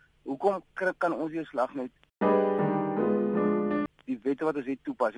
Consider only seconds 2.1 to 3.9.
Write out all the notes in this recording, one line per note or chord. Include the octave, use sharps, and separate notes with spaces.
G3 D4 G#4 B4 D#5
D#3 G3 D4
G#3 B3 F4
F3 G#3 D4
D4